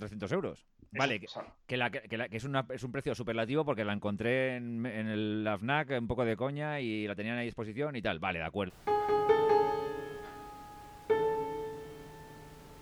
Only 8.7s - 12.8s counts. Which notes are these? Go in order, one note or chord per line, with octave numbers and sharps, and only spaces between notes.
G#4
G#4
A4
G#4
A4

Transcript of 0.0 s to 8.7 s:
300 euros. vale, que, la, que, la, que, es, una, es un precio superlativo porque la encontré en, en el FNAC un poco de coña y la tenían a disposición y tal. Vale, de acuerdo.